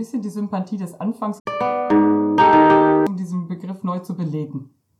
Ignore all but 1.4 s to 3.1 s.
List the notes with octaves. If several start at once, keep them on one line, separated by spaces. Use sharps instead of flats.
D5
B3
G#2
D#4 G4 A4
D#3
G4